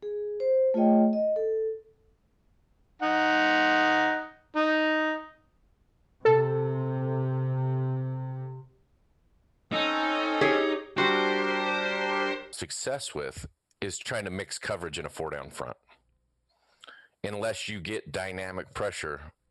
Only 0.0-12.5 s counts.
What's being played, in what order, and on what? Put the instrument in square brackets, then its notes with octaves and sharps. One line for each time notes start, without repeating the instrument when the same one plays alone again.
[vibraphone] G#4
C5
A3 F4 G#4 C#5 D#5 G5
D#5
A4
[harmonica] D#4 F#5
D#4
[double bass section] C3 [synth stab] A4
[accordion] C4 C#4 A4 [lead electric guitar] D#4
[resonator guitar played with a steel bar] G4 G#4 C#5
[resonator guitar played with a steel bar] G3 F#4 [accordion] D4 G4 A#4 [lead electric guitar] C5